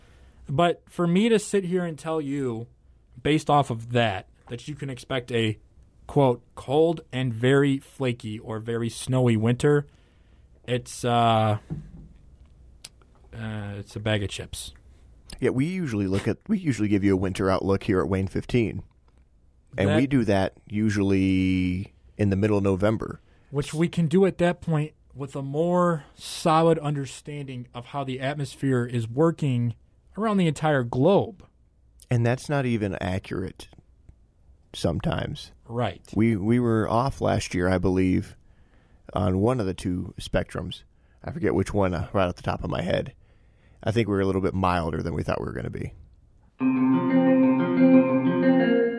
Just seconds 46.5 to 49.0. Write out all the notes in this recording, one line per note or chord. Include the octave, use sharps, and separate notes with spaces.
C3
C3
F3
C4
C3
C3
F3
C4
C3
C3
F3
C4
A#3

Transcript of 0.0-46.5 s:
But for me to sit here and tell you based off of that that you can expect a quote cold and very flaky or very snowy winter, it's uh uh, it's a bag of chips. Yeah, we usually look at we usually give you a winter outlook here at WANE 15, and That- we do that usually in the middle of November. which we can do at that point with a more solid understanding of how the atmosphere is working around the entire globe. And that's not even accurate sometimes. Right. We we were off last year, I believe, on one of the two spectrums. I forget which one uh, right off the top of my head. I think we were a little bit milder than we thought we were going to be.